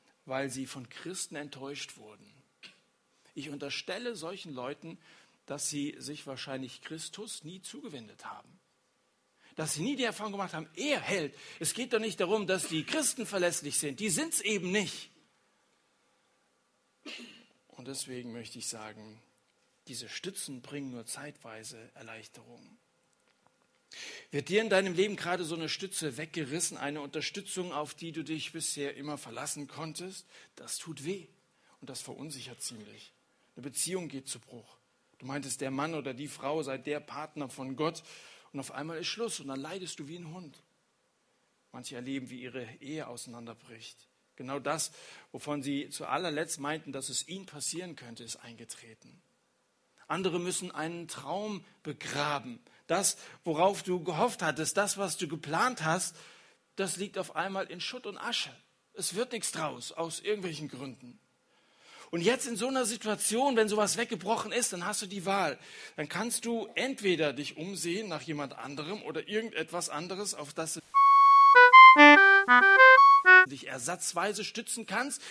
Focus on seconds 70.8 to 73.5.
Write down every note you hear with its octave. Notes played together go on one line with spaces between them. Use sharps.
C#6
B4
C6
D4
G4
B3
G4
C5
C#6
F#4